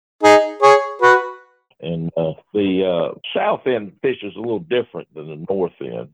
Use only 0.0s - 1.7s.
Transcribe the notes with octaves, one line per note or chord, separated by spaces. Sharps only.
D#4 G#4
G#4 C#5
F#4 B4